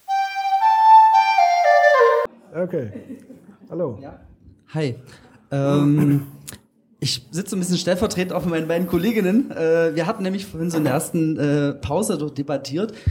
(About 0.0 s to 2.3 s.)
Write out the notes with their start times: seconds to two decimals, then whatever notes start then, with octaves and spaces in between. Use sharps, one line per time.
0.08 G5
0.60 A5
1.12 G5
1.38 F5
1.64 D5
1.82 D5
1.94 C5
1.99 A#4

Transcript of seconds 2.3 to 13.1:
Okay. Hallo. Hi. Ähm, ich sitze ein bisschen stellvertretend auch für meine beiden Kolleginnen. Äh, wir hatten nämlich vorhin so in der ersten äh, Pause doch debattiert